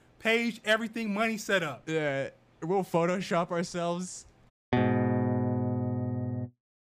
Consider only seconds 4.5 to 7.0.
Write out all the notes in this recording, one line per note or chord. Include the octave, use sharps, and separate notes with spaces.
G#2 B2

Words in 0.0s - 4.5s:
Page everything money set up. Yeah, we'll Photoshop ourselves.